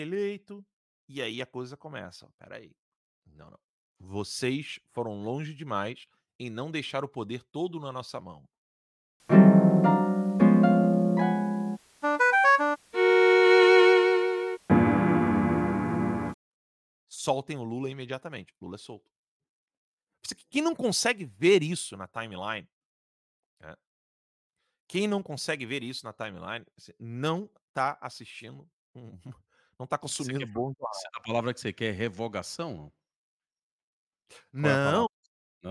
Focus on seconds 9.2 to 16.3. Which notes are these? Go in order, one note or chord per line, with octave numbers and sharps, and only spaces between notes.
D#3 E3 F#3 G3 C4 A4
D4 F5 A#5
F3 G#3 B3 C#4
F5
F#5 G#5 B5
D4
B4
G5
C#5
D4
F#4 A#4
E2 G2 A#2